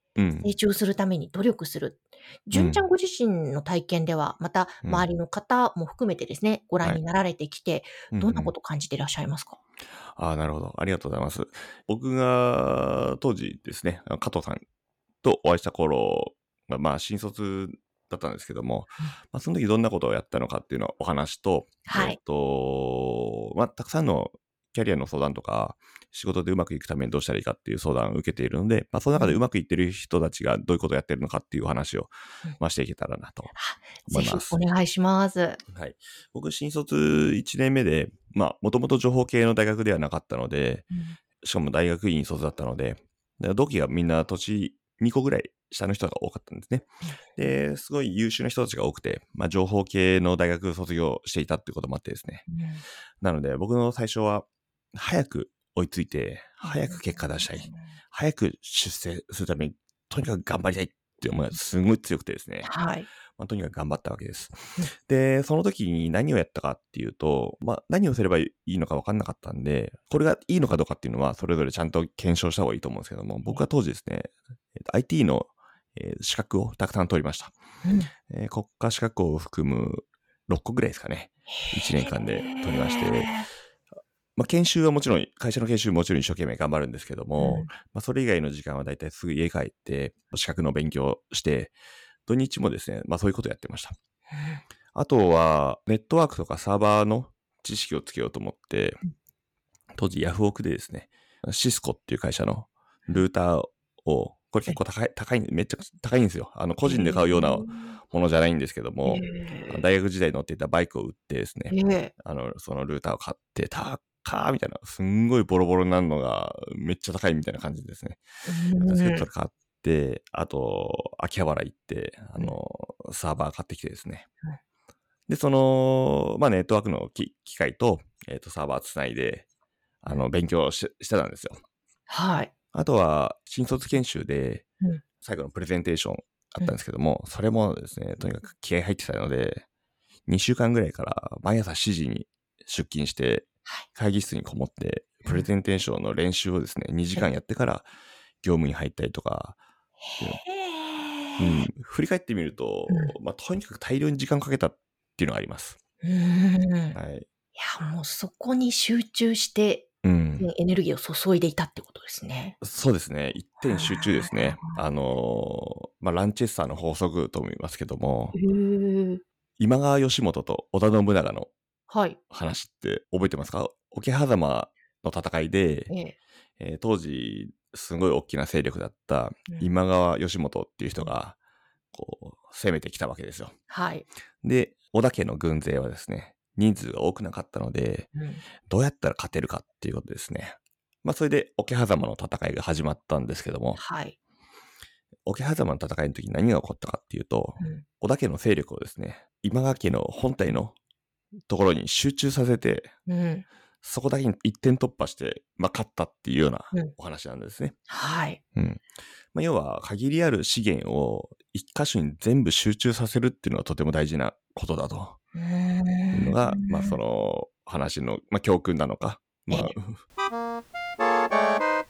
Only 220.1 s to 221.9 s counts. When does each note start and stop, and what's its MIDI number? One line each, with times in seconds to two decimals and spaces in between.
220.18 220.27 67
220.18 220.27 83
220.18 220.27 86
220.18 220.27 87
220.31 220.59 58
220.74 220.93 77
221.00 221.26 58
221.00 221.26 65
221.00 221.26 68
221.00 221.26 69
221.00 221.26 73
221.00 221.26 81
221.31 221.57 56
221.31 221.57 57
221.31 221.57 73
221.31 221.57 74
221.31 221.57 79
221.31 221.57 85
221.60 221.80 63
221.60 221.80 71
221.60 221.80 72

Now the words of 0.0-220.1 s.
成長するために努力する。純ちゃんご自身の体験では、またうん。周りの方も含めてですね、ご覧になられてきて、どんなこと感じていらっしゃいますか、ああ、なるほど。ありがとうございます。僕が、当時ですね、加藤さんとお会いした頃が、まあ、新卒だったんですけども、まあ、その時どんなことをやったのかっていうのをお話と、はい。えっと、まあ、たくさんのキャリアの相談とか、仕事でうまくいくためにどうしたらいいかっていう相談を受けているので、まあ、その中でうまくいってる人たちがどういうことをやってるのかっていうお話をうん、まあ、していけたらなとぜ思いますひお。願いします。はい。僕、新卒1年目で、まあ、もともと情報系の大学ではなかったので、しかも大学院卒だったので、同期がみんな年2個ぐらい下の人が多かったんですね。で、すごい優秀な人たちが多くて、まあ、情報系の大学卒業していたっていうこともあってですね。うんなので、僕の最初は、早く追いついて、早く結果出したい。早く出世するために、とにかく頑張りたいっていう思いがすごい強くてですね。はい。まあ、とにかく頑張ったわけです。で、その時に何をやったかっていうと、まあ、何をすればいいのか分かんなかったんで、これがいいのかどうかっていうのは、それぞれちゃんと検証した方がいいと思うんですけども、僕は当時ですね、えっと IT の、えー資格をたくさん取りました。うんえー国家資格を含む 6個ぐらいですかね。1年間で取りまして、まあ、研修はもちろん、会社の研修もちろん一生懸命頑張るんですけども、うん。まあ、それ以外の時間はだいたいすぐ家帰って、資格の勉強して、土日もですね、まあそういうことやってました。あとは、ネットワークとかサーバーの知識をつけようと思って、当時ヤフオクでですね、シスコっていう会社のルーターを、これ結構高い、高い、めっちゃ高いんですよ。あの、個人で買うようなものじゃないんですけども、え。大学時代乗っていたバイクを売ってですね、あの、そのルーターを買って、高ーみたいな、すんごいボロボロになるのがめっちゃ高いみたいな感じですね。ーセットで買って、あと、秋葉原行って、あの、サーバー買ってきてですねうん。で、その、まあ、ネットワークの機機械と、えっ、と、サーバーつないで、あの、勉強ししてたんですよ。はい。あとは、新卒研修でうん、最後のプレゼンテーションあったんですけども、それもですね、とにかく気合入ってたので、2週間ぐらいから毎朝7時に 出勤してはい、会議室にこもって、プレゼンテーションの練習をですね、2時間やってから 業務に入ったりとか、うん、振り返ってみると、うまあ、とにかく大量に時間かけたっていうのがあります。うんいはい。や、もうそこに集中して、うん。ねエネルギーを注いでいたってことですね。そうですね。一点集中ですね。ああのーまあ、ランチェスターの法則と思いますけども今川義元と織田信長のはい。話って覚えてますか？桶狭間の戦いで、えええー当時、すごい大きな勢力だったうん今川義元っていう人が、こう、攻めてきたわけですよ。はい。で、織田家の軍勢はですね、人数が多くなかったので、うんどうやったら勝てるかっていうことですね。まあ、それで、桶狭間の戦いが始まったんですけども、はい。桶狭間の戦いの時に何が起こったかっていうと、うん織田家の勢力をですね、今川家の本体のところに集中させて、うん。そこだけに一点突破して、まあ、勝ったっていうようなうんお話なんですね。はい。うん。まあ、要は、限りある資源を一箇所に全部集中させるっていうのはとても大事なことだとういうのが、まあ、その、の話の、まあ、教訓なのか、まあえ、